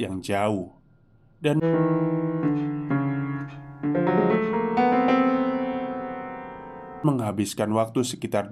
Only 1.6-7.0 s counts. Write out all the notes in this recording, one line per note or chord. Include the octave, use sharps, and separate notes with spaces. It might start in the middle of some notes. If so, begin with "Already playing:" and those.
Already playing: E3
D#3
D3
C#3
D3
F3
F#3
G#3
A3
A#3
B3
C4
C4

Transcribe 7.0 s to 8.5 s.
menghabiskan waktu sekitar